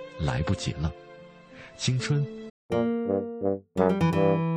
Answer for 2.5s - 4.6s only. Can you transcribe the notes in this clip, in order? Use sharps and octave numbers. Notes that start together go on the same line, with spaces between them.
A#2 A#3
G2
G2
F#2 G3
G3
E3
G2 E3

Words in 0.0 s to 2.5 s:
来不及了，青春